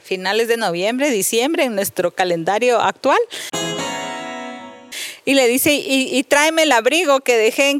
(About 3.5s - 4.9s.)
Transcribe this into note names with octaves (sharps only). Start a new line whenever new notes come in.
E3 E4 G#4 C5 G#5
B3 C#4 E4 A#5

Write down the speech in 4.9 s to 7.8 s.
Y le dice, y, tráeme el abrigo que dejé en